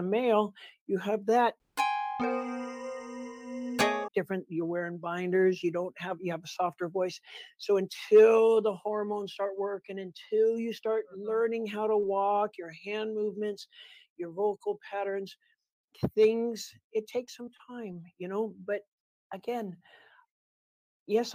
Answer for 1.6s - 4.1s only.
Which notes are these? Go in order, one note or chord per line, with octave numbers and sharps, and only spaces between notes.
G5 G#5 C6
B3 A#4 C5
A3 G#4 C#5 D#5 D6 D#6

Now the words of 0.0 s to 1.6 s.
a male, you have that